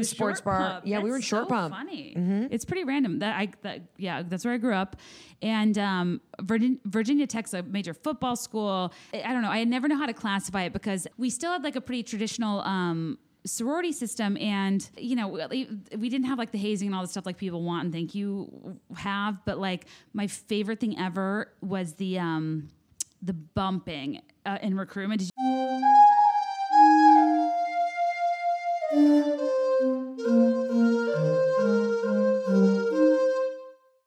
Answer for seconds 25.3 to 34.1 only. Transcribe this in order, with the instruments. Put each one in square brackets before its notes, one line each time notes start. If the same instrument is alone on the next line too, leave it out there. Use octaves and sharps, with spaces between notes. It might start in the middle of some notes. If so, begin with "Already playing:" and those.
[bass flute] C4 [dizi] G5
[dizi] G#5
A#5
G#5
G5
[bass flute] D#4 [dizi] G#5
[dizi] G5
F5
D#5
[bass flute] D4 [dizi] D5
[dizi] C5
[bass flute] C4
[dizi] A#4
[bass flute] A#3 [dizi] C5
[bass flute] A#3 [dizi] A#4
[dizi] D5
[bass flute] D#3 [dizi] C5
[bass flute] G#3 [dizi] A#4
[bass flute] G#3 [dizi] C5
[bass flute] G3 [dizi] A#4
[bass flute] D#4 [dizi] C5